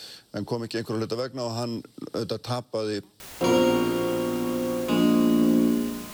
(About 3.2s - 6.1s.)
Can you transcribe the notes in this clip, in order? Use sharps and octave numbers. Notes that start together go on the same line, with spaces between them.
A#1 B2 C4 A#4
A#1 G#3